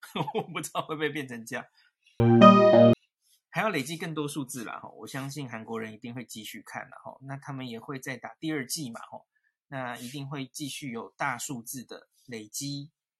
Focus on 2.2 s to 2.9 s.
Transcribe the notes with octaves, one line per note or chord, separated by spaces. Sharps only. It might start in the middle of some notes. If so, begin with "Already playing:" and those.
Already playing: A#2 G5
G3 D#5
A#2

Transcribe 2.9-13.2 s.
还要累积更多数字啦。吼，我相信韩国人一定会继续看了吼，那他们也会再打第二季嘛吼，那一定会继续有大数字的累积。